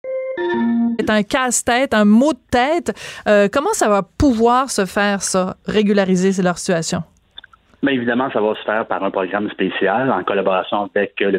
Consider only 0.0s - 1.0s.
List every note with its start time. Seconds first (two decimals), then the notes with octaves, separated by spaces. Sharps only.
0.04 C5
0.37 F4 A#5 A6
0.54 A#3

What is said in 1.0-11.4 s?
être un casse-tête, un mot de tête. Euh, comment ça va pouvoir se faire, ça, régulariser leur situation? Mais évidemment, ça va se faire par un programme spécial en collaboration avec euh, le